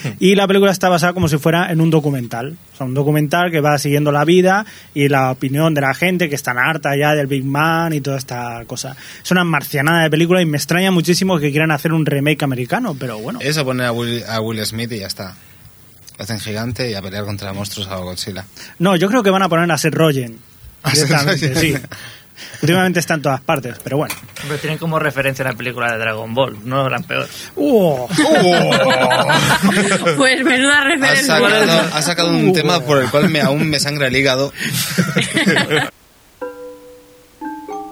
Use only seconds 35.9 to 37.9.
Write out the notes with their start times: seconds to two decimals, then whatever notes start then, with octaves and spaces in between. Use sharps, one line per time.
36.41 D4 B4 B5
37.41 D4 D#4
37.68 G#4 G5 D6